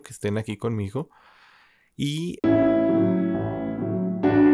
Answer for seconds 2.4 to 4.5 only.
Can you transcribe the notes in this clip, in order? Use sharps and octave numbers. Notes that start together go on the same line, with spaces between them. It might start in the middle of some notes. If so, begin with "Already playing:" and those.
A1 C#4 E4
A2 F#3
A1
A2 F#3
A1 D4 F#4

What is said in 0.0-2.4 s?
que estén aquí conmigo. Y